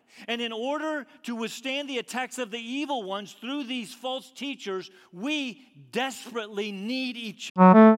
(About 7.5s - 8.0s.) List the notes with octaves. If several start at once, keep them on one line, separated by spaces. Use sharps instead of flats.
F#3
A3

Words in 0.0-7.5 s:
And in order to withstand the attacks of the evil ones through these false teachers, we desperately need each